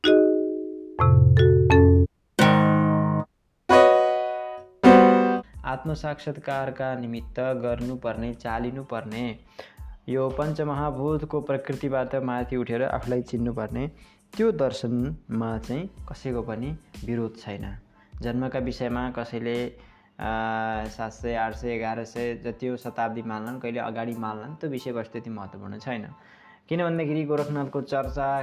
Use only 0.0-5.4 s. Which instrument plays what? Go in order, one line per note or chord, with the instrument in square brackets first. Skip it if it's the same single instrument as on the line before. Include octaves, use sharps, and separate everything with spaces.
[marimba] D#4 F#4 G#4 D#5
F2 A2 C3
F#4 A4
F2 C#4 A4
[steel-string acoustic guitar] G#2 D#3
[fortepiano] F#4 B4 C#5 D#5
G3 B3 F#4 C5